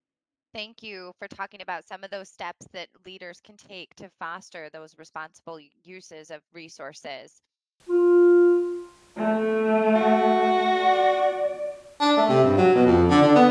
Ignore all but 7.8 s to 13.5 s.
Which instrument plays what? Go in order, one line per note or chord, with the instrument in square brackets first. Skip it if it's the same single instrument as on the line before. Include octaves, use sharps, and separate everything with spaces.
[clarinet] F4
[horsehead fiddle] A3
[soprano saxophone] F#4
[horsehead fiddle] D5
[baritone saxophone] D4
A3
C3
G2
F#3
B2
F2
D3
D3
B3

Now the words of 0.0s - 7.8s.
Thank you for talking about some of those steps that leaders can take to foster those responsible uses of resources.